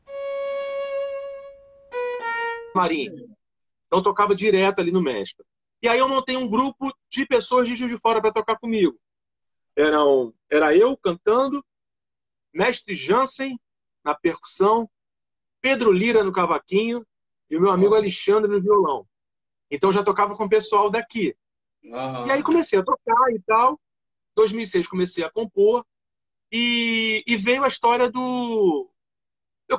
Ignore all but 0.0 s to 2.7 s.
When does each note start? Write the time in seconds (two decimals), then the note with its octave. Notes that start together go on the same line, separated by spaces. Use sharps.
0.11 C#5
1.93 B4
2.22 A#4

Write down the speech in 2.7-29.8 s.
Marinho. Então tocava direto ali no Mescla. E aí eu montei um grupo de pessoas de Juiz de Fora para tocar comigo. Eram, era eu cantando, Mestre Jansen na percussão, Pedro Lira no cavaquinho e o meu amigo Alexandre no violão. Então já tocava com o pessoal daqui. Uhum. E aí comecei a tocar e tal. 2006 comecei a compor e, e, veio a história do. Eu